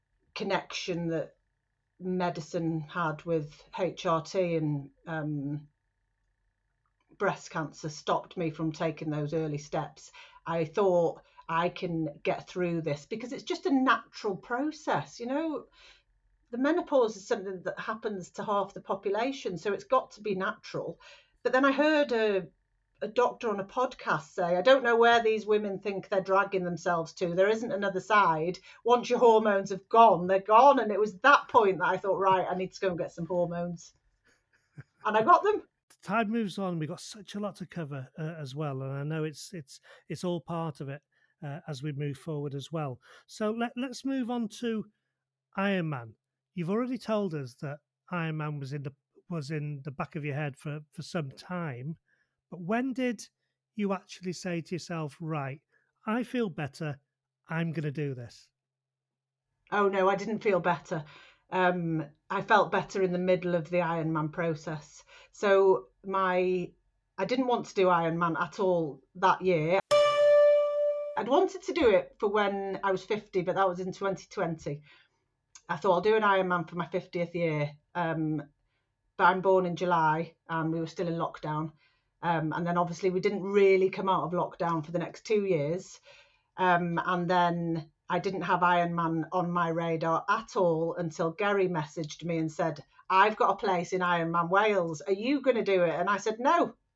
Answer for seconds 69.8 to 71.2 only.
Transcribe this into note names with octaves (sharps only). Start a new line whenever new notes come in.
D5